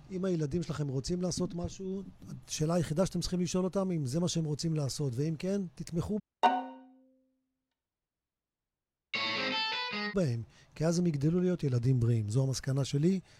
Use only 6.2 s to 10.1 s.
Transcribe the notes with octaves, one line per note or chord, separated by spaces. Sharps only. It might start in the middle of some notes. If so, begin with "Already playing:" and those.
C4 F#5 A#5
A3 C#5
G#3 C4
A4
B4
G#3